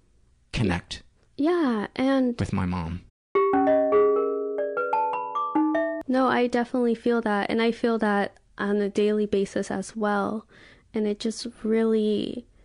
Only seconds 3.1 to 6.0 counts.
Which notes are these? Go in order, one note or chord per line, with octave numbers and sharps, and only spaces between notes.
G4
C#4
D#5
G#4
A#4
D5
B4
A5
B5
D6
D#4
E5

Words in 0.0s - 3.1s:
connect Yeah, and with my mom.